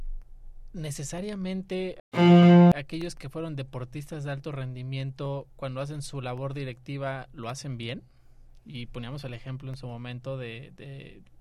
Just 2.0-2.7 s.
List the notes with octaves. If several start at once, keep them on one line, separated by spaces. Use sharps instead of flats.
F3